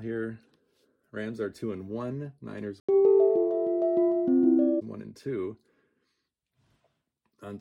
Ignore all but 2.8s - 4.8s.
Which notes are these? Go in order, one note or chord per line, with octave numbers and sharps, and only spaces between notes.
G4
A4
E5
F4
E5
F4
E5
F4
F4
C4
E4
D5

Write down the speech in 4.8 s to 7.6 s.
1 and 2. On